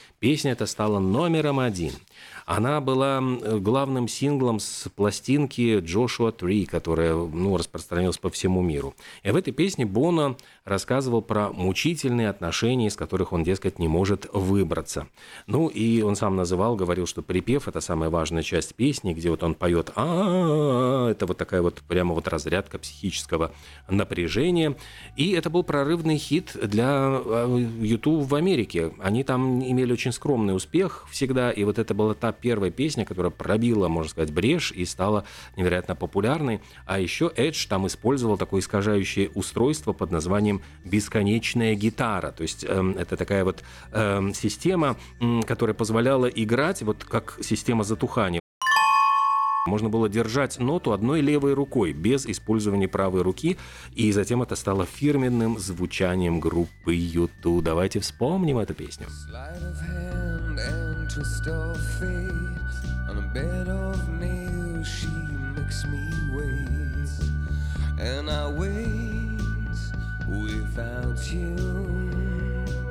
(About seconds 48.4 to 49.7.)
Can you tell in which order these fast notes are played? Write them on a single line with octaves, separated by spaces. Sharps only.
C6 A6 C#6 A5